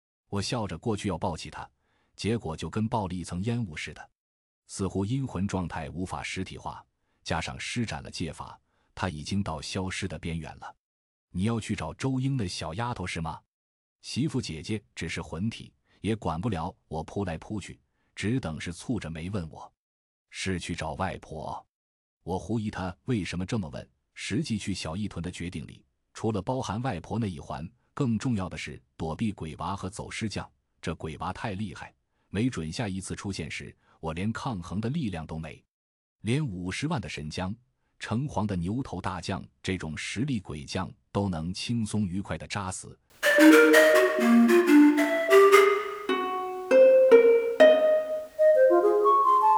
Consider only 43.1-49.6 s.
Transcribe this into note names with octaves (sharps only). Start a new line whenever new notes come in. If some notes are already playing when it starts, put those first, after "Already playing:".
D5
D#4
A#4
D#5
F#4
A#3
F4
D4
E5
G4
G#4
F#4
C5
A#4
D#5
D#5
C5
F4
G#4
C#6
C6
A5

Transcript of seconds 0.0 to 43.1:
我笑着过去要抱起她，结果就跟抱了一层烟雾似的，似乎阴魂状态无法实体化，加上施展了戒法，她已经到消失的边缘了。你要去找周英那小丫头是吗？媳妇姐姐只是魂体，也管不了我扑来扑去，只等是蹙着眉问我：“是去找外婆？”我狐疑她为什么这么问。实际去小义屯的决定里，除了包含外婆那一环，更重要的是躲避鬼娃和走尸匠。这鬼娃太厉害，没准下一次出现时，我连抗衡的力量都没。连五十万的神将、城隍的牛头大将这种实力鬼将都能轻松愉快的扎死。